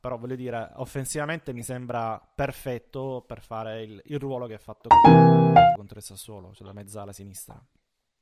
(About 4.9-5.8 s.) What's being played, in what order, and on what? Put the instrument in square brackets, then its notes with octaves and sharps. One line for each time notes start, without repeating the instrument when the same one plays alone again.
[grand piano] A#5
C3 E3 A#3 G#5
F5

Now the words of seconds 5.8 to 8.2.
contro il Sassuolo, cioè la mezzala sinistra.